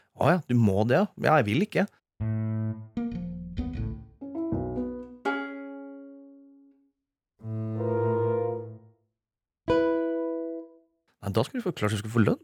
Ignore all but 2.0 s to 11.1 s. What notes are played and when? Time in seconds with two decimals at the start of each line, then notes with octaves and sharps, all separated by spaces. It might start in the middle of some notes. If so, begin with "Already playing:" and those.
2.21 A2
2.97 A#3
3.11 D#1 F3
3.57 G1 D#2 B3
3.73 G#1 C#2 A2
4.21 C#4
4.35 E4
4.52 B1
4.76 B3
5.25 C#4 G#4
7.42 A2
7.78 F4 A#4 B4
9.68 E4 B4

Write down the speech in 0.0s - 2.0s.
Å ja, du må det, ja. Ja, jeg vil ikke.